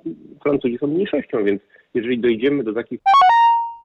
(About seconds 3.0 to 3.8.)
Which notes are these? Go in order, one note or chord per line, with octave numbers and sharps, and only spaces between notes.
G5
C#6
F#5
A#5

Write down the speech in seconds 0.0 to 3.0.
Francuzi są mniejszością, więc jeżeli dojdziemy do takich